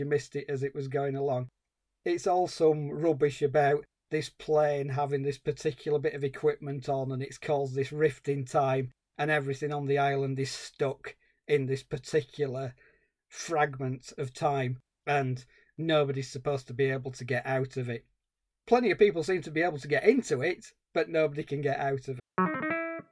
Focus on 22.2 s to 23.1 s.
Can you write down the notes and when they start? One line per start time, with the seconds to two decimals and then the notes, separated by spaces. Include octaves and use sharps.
22.38 F#3
22.46 D#4
22.54 C4
22.62 D#4
22.70 E4